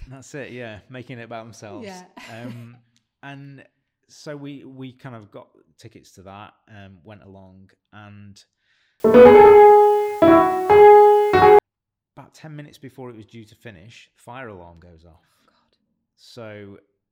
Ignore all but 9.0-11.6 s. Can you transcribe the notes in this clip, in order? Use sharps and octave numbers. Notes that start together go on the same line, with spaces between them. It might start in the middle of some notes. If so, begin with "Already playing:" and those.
A3
B3
G#4
A4
G#4
E4
F#4
G#4
F#4
G#4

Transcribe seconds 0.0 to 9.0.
That's it, yeah, making it about themselves. Yeah. um, and so we we kind of got tickets to that, um, went along, and